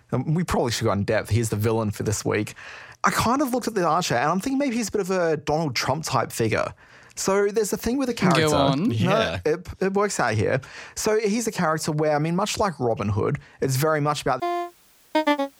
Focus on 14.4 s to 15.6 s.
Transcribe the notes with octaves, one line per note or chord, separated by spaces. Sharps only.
F4
D#4
D4
C#4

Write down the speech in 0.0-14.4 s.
Um, we probably should go in depth. Here's the villain for this week. I kind of looked at the Archer and I'm thinking maybe he's a bit of a Donald Trump type figure. So there's a thing with a character. Go on. No, Yeah. it, it works out here. So he's a character where, I mean, much like Robin Hood, it's very much about